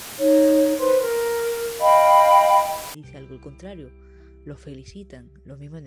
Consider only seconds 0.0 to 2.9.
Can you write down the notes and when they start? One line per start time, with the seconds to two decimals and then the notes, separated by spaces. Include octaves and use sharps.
0.19 D#4 C#5
0.79 B4 C5 C6
1.01 A#4
1.80 D#5 F5 G5 B5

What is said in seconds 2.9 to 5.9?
dice algo al contrario lo felicitan, lo mismo en